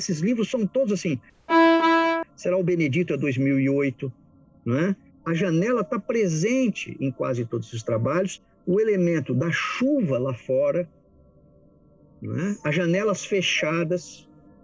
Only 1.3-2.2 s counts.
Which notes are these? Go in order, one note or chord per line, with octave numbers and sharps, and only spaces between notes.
E4
E4